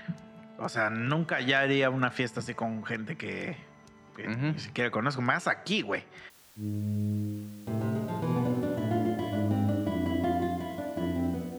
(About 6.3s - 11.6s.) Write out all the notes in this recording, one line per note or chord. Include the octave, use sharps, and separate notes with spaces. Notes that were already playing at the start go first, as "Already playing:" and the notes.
G#2
A2 C3
C3
G#3
F3
B2 E3
B3
D4
C4
D4
A2 E4
F4
F4
E4
G#2 D4
C4
D4
F2 E4
E4
F4
F4
E4
D4
F2 E4
C4
B3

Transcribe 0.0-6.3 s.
O sea, nunca ya haría una fiesta así con gente que, ni siquiera conozco. Más aquí, güey.